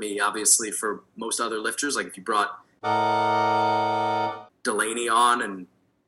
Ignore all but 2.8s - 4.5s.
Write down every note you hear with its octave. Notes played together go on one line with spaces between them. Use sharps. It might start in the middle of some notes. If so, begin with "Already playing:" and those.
A2 A4 A#4 D#5 F#5 D6